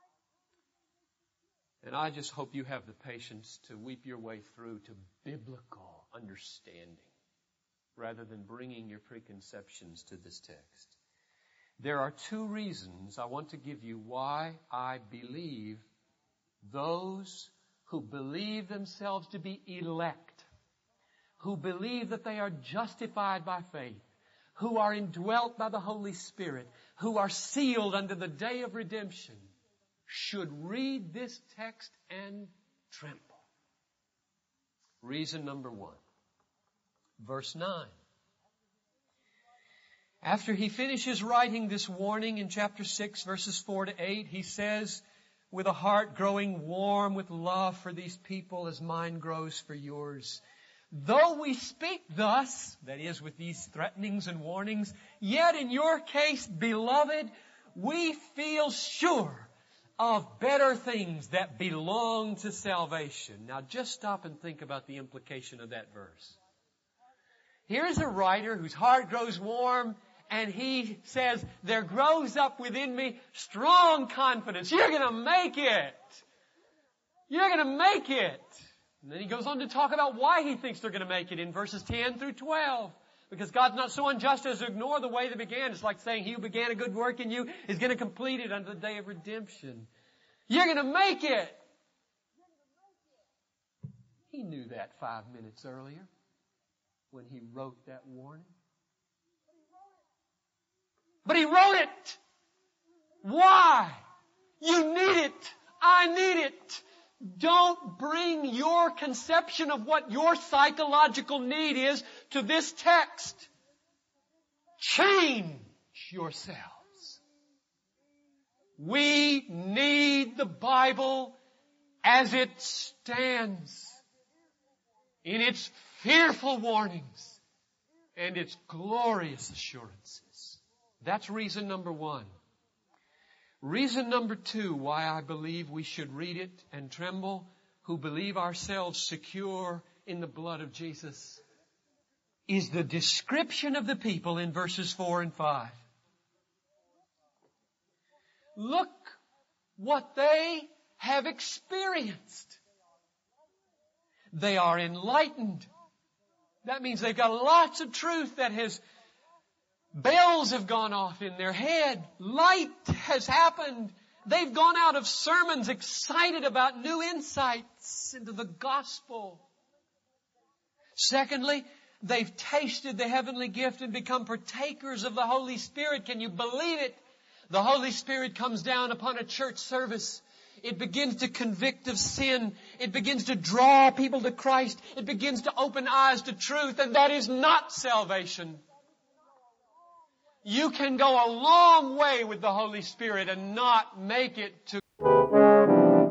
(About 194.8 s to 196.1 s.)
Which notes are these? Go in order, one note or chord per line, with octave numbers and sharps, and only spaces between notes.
D#2 C3 D#3 G4 G#4 B4
C#3 G#3 C#4
C3 E3 F3 G3 B3 D4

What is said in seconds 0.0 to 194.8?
And I just hope you have the patience to weep your way through to biblical understanding rather than bringing your preconceptions to this text. There are two reasons I want to give you why I believe those who believe themselves to be elect, who believe that they are justified by faith, who are indwelt by the Holy Spirit, who are sealed under the day of redemption, should read this text and tremble. Reason number one. Verse nine. After he finishes writing this warning in chapter 6 verses 4 to 8, he says, with a heart growing warm with love for these people as mine grows for yours, Though we speak thus, that is with these threatenings and warnings, yet in your case, beloved, we feel sure of better things that belong to salvation. Now just stop and think about the implication of that verse. Here's a writer whose heart grows warm and he says, there grows up within me strong confidence. You're gonna make it! You're gonna make it! And then he goes on to talk about why he thinks they're to make it in verses 10 through 12. Because God's not so unjust as to ignore the way they began. It's like saying he who began a good work in you is to complete it unto the day of redemption. You're to make it! He knew that five minutes earlier when he wrote that warning. But he wrote it! Why? You need it! I need it! Don't bring your conception of what your psychological need is to this text. Change yourselves. We need the Bible as it stands in its fearful warnings and its glorious assurances. That's reason number one. Reason number two why I believe we should read it and tremble, who believe ourselves secure in the blood of Jesus, is the description of the people in verses four and five. Look what they have experienced. They are enlightened. That means they've got lots of truth that has Bells have gone off in their head. Light has happened. They've gone out of sermons excited about new insights into the gospel. Secondly, they've tasted the heavenly gift and become partakers of the Holy Spirit. Can you believe it? The Holy Spirit comes down upon a church service. It begins to convict of sin. It begins to draw people to Christ. It begins to open eyes to truth, and that is not salvation. You can go a long way with the Holy Spirit and not make it to